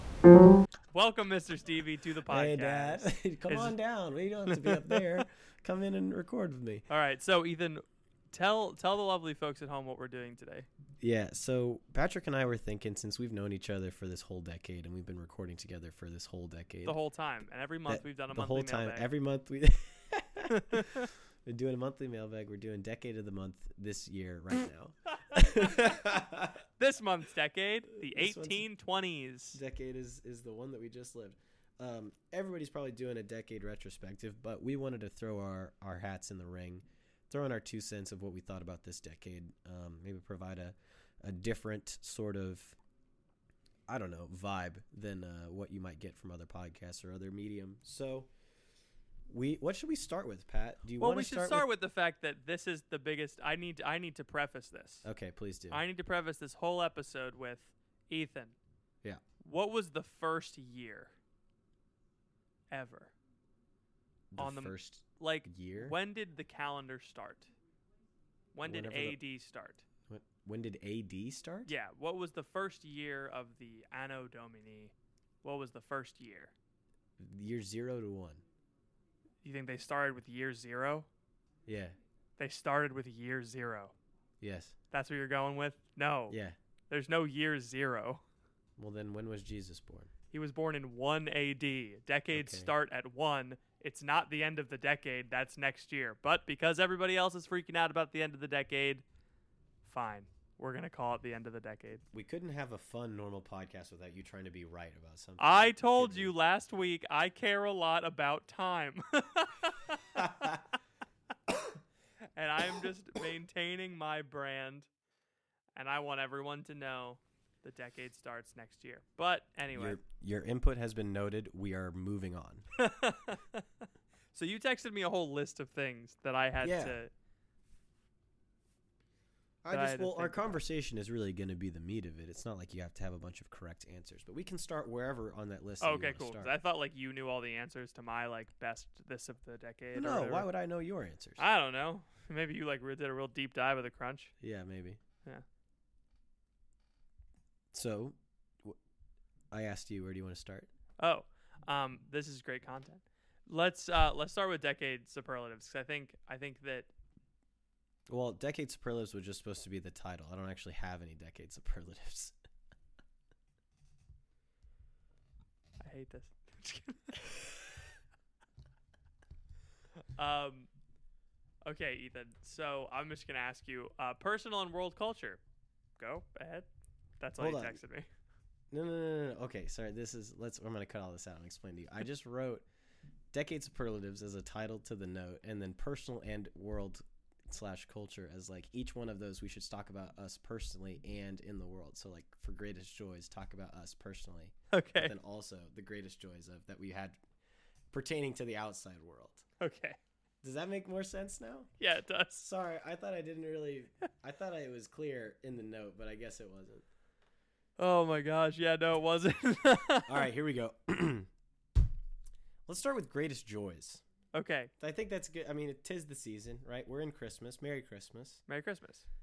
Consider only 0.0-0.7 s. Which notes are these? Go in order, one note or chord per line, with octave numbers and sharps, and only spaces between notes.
F3
F#3
G3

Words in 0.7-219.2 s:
Welcome, Mr. Stevie, to the podcast. hey, dad, come Is- on down. We don't have to be up there. Come in and record with me. All right, so Ethan, tell tell the lovely folks at home what we're doing today. Yeah. So Patrick and I were thinking since we've known each other for this whole decade and we've been recording together for this whole decade. The whole time, and every month we've done a the whole time. mailbag. Every month we. We're doing a monthly mailbag. We're doing decade of the month this year right now. this month's decade, the 1820s. decade is is the one that we just lived. Um, everybody's probably doing a decade retrospective, but we wanted to throw our our hats in the ring, throw in our two cents of what we thought about this decade. Um, maybe provide a a different sort of I don't know vibe than uh, what you might get from other podcasts or other medium. So. We what should we start with, Pat? Do you want? Well, want we should start, start with? with the fact that this is the biggest. I need. I need to preface this. Okay, please do. I need to preface this whole episode with Ethan. yeah. What was the first year ever? The on the- first Like year. When did the calendar start? When did Whenever the- AD start? when, when did AD start? Yeah. What was the first year of the Anno Domini? What was the first year? Year zero to one. You think they started with year zero? Yeah. They started with year zero. Yes. That's what you're going with? No. Yeah. There's no year zero. Well, then when was Jesus born? He was born in 1 AD. Decades Okay. start at 1. It's not the end of the decade. That's next year. But because everybody else is freaking out about the end of the decade, fine. We're going to call it the end of the decade. We couldn't have a fun, normal podcast without you trying to be right about something. I told you last week I care a lot about time. and I'm just maintaining my brand. And I want everyone to know the decade starts next year. But anyway. Your, your input has been noted. We are moving on. So you texted me a whole list of things that I had Yeah. to. I That I just well, our think about. conversation is really going to be the meat of it. It's not like you have to have a bunch of correct answers, but we can start wherever on that list. okay, cool. I thought like you knew all the answers to my like best this of the decade. no, why would I know your answers? I don't know. Maybe you like did a real deep dive of the crunch. yeah, maybe. Yeah. So, I asked you, where do you want to start? Oh, um, this is great content. Let's uh, let's start with decade superlatives 'cause I think I think that Well, decade superlatives was just supposed to be the title. I don't actually have any decade superlatives. I hate this. um, okay, Ethan. So I'm just gonna ask you, uh, personal and world culture. Go ahead. That's all Hold you on. texted me. No, no, no, no, no. Okay, sorry. This is let's. I'm gonna cut all this out and explain to you. I just wrote decade superlatives as a title to the note, and then personal and world slash culture as like each one of those we should talk about us personally and in the world. So like for greatest joys, talk about us personally, Okay. but then also the greatest joys of that we had pertaining to the outside world. Okay. Does that make more sense now? Yeah, it does. Sorry, I thought I didn't really. I thought it was clear in the note, but I guess it wasn't. Oh my gosh. Yeah, no, it wasn't. All right, here we go. Let's start with greatest joys. okay. I think that's good. I mean, it is the season, right? We're in Christmas. Merry Christmas. Merry Christmas.